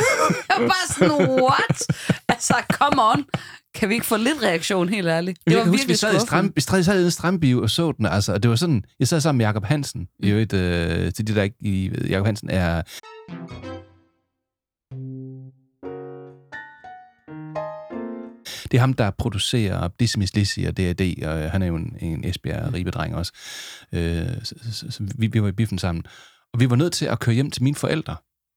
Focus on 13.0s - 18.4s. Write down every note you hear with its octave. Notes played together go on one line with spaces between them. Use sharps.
A4 A#5 E6
C3 E3 F3
A#1 F2 B2 C#6 D#6 C#7
F#2 C4 E4 C5 G6
C3
C#3 F#4 A#4
A5 F#6 A6 A#6
F#5
D#3
D#5 G#5 A5 C6
A3 A#3 C4 F4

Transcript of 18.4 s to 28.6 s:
det er ham, der producerer Dismiss Lizzy og D&D, og han er jo en, en Esbjerg ribedreng også, øh, så, så, så vi, vi var i biffen sammen, og vi var nødt til at køre hjem til mine forældre,